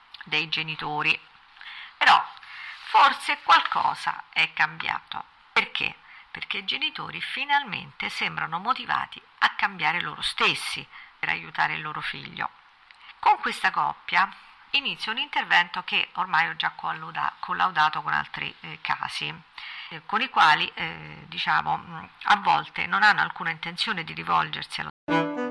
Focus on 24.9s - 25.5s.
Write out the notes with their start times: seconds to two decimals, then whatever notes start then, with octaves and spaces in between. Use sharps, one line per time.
25.08 E3 D4
25.36 B3